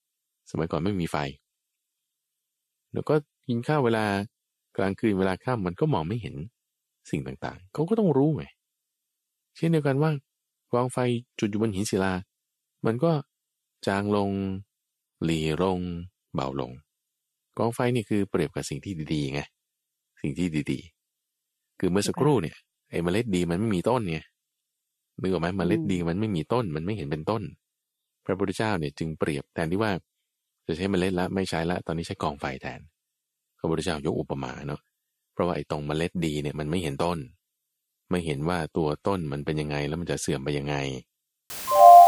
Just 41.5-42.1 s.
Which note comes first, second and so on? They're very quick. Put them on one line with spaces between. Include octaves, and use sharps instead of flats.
C6 D5 G5 F5